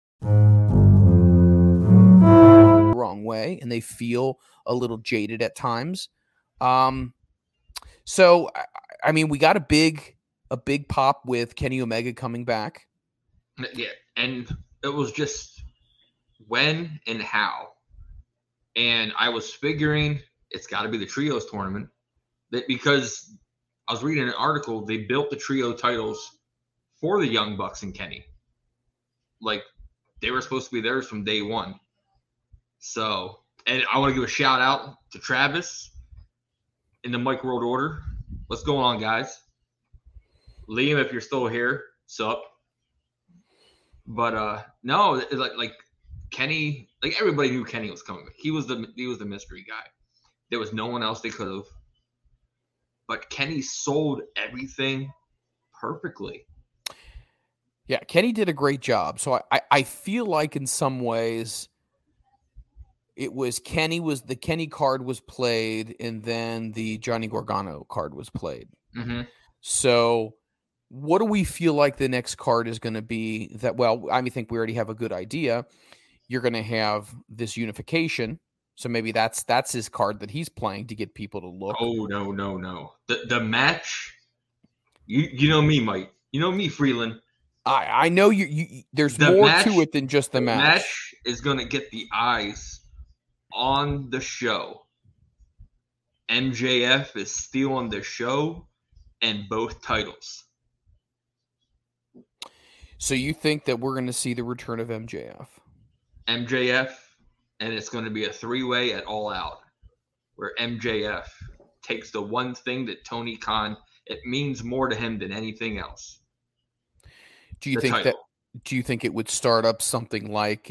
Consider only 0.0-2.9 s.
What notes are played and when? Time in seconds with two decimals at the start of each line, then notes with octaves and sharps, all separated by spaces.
0.23 G#2
0.70 G1
1.03 F2
1.81 A2 F#3
2.22 G#2 E4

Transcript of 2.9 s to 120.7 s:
wrong way and they feel a little jaded at times. Um, so I, I mean, we got a big a big pop with Kenny Omega coming back. Yeah, and it was just when and how. And I was figuring it's got to be the trios tournament that because I was reading an article, they built the trio titles for the Young Bucks and Kenny. Like they were supposed to be theirs from day one. So, and I want to give a shout out to Travis in the Mike World Order. What's going on, guys? Liam, if you're still here, sup? But uh no, like like Kenny, like everybody knew Kenny was coming. He was the he was the mystery guy. There was no one else they could have. But Kenny sold everything perfectly. Yeah, Kenny did a great job. So I, I, I feel like in some ways it was Kenny was the Kenny card was played and then the Johnny Gargano card was played. Mm-hmm. So what do we feel like the next card is going to be that well i mean, think we already have a good idea you're going to have this unification so maybe that's that's his card that he's playing to get people to look oh no no no the the match you you know me mike you know me freeland I I know you. you there's the more match, to it than just the, the match. match is going to get the eyes on the show. MJF is stealing the show and both titles. So you think that we're going to see the return of MJF? MJF and it's going to be a three way at All Out, where MJF takes the one thing that Tony Khan it means more to him than anything else. Do you think that? Do you think it would start up something like